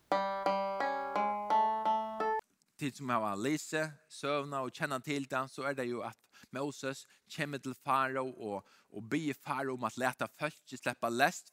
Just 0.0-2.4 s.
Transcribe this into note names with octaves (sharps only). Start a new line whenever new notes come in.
G3
G3
C#4
G#3
A3
A3
A4